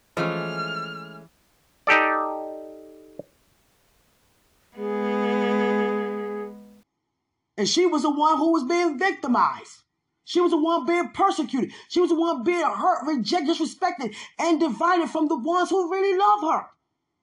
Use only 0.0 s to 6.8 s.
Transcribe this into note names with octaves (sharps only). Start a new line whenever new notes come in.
E3 F3 G#3 A3 C#4 F6
D#4 G4 A4 D5
G#3 B3 G#4